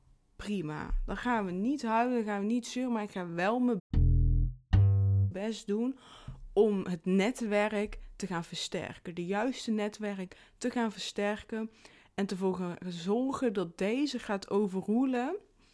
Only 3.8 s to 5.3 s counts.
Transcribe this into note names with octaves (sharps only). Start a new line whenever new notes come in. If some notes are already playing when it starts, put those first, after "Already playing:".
E1
G2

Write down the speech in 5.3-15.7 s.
best doen om het netwerk te gaan versterken. De juiste netwerk te gaan versterken. En te zorgen dat deze gaat overroelen